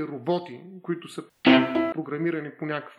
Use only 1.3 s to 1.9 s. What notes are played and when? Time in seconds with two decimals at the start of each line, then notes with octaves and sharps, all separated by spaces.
1.46 C3 E4
1.75 E4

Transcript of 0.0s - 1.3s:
роботи, които са